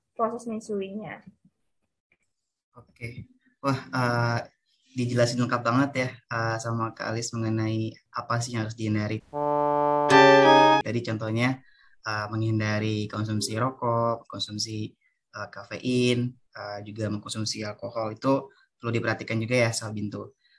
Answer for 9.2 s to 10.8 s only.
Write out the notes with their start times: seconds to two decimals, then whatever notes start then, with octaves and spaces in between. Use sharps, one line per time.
9.35 D3
10.10 C#3 G4 A5
10.45 D#4 G#5